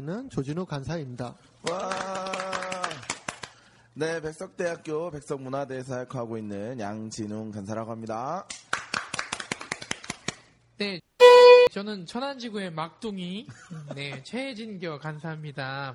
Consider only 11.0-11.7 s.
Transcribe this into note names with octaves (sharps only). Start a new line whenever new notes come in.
B4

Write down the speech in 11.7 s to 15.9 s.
저는 천안지구의 막둥이, 네, 최진교 간사입니다.